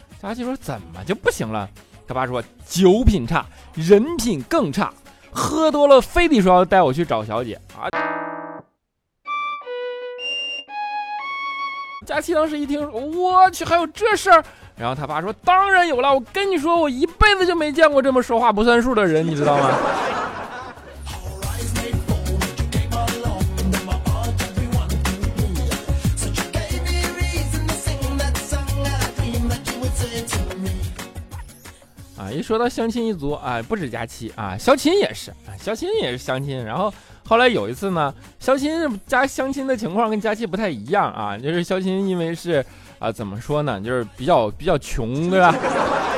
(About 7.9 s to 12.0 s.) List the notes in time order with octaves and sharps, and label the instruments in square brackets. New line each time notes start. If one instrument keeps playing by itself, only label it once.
[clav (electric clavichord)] E3 D4 D#4
[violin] D6
B4
F7
G#5
C#6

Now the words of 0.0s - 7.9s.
佳琪说：“怎么就不行了？”他爸说：“酒品差，人品更差。”喝多了，非得说要带我去找小姐啊！